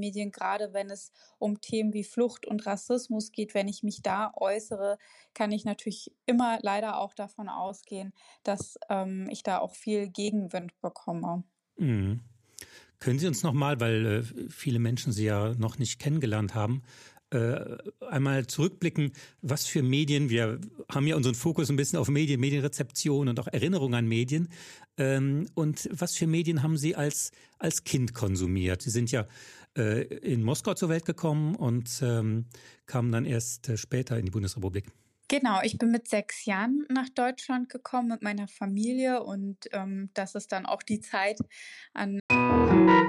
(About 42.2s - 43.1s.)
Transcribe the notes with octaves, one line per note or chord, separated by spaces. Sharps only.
B2 D#7
E1
E3 F#3
A#4 B4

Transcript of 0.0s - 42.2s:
Medien, gerade wenn es um Themen wie Flucht und Rassismus geht. Wenn ich mich da äußere, kann ich natürlich immer leider auch davon ausgehen, dass ähm, ich da auch viel Gegenwind bekomme. Mhm. Können Sie uns nochmal, weil äh, viele Menschen Sie ja noch nicht kennengelernt haben, äh, einmal zurückblicken, was für Medien, wir haben ja unseren Fokus ein bisschen auf Medien, Medienrezeption und auch Erinnerung an Medien. Ähm, und was für Medien haben Sie als, als Kind konsumiert? Sie sind ja äh, in Moskau zur Welt gekommen und ähm, kamen dann erst äh, später in die Bundesrepublik. Genau, ich bin mit sechs Jahren nach Deutschland gekommen mit meiner Familie und ähm, das ist dann auch die Zeit, an